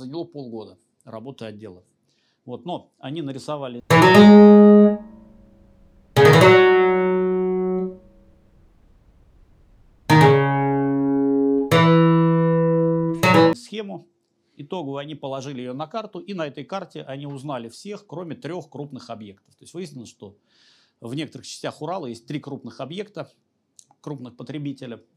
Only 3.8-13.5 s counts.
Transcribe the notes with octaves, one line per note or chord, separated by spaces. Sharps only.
E3
F#3
G#3
C#3
D#3
E3
F#3
D#3
C#3
E3
F#3
E3